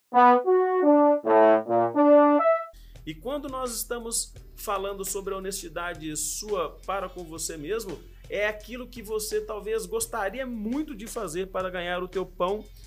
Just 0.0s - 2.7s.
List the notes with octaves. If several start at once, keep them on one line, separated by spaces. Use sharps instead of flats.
B3
F#4
D4
A2
A#2
D4
E5